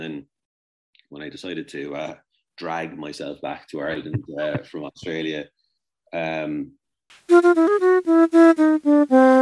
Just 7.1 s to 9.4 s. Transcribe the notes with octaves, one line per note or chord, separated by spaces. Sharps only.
F4
F4
E4
G#4
F#4
E4
E4
D#4
D4
C4